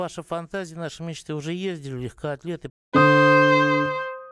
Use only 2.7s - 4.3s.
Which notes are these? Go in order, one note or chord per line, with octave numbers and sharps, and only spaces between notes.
D3 C5 D#6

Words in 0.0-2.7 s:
ваша фантазия, наши мечты. Уже ездили легкоатлеты